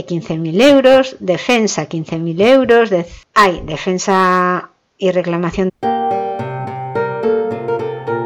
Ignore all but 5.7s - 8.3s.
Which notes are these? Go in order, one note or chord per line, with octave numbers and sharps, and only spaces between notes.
A#3 G4
G3
C3
C3
G3 A#4
A#3 A4
C3 F4
A#4
C3 A4
A#2 A#4